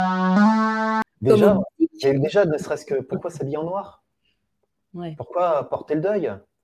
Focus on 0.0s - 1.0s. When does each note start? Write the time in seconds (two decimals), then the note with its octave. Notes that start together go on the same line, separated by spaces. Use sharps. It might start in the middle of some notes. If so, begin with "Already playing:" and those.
Already playing: F#3
0.36 G#3
0.46 A3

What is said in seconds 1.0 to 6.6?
Déjà, déjà ne serait-ce que pourquoi s'habiller en noir? Pourquoi porter le deuil?